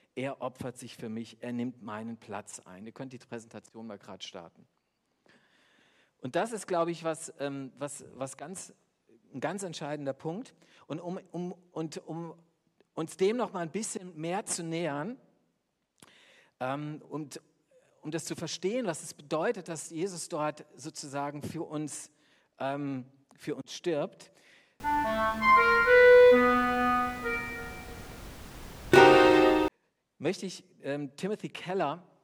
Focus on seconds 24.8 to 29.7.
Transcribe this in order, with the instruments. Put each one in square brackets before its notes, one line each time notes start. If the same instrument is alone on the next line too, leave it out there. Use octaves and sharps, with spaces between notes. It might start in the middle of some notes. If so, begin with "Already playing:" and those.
[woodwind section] D4
A3
C6
A#4
B4
B3
A#4
[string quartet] D#4 A4 C5 [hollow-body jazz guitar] F#4 G4 A#4